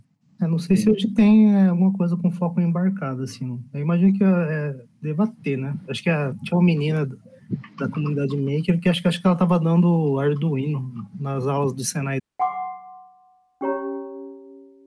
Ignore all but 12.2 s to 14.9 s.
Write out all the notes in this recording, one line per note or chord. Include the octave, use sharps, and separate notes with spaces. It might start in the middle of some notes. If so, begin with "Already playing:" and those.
F#5 G#5 C6 D6
C#4 G4 C#5 A#5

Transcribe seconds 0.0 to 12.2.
Eu é, não sei se hoje tem é, alguma coisa com foco embarcado, assim. Eu imagino que é, deva ter, né? Acho que a, tinha uma menina da comunidade maker, que acho, acho que ela estava dando Arduino nas aulas do Senai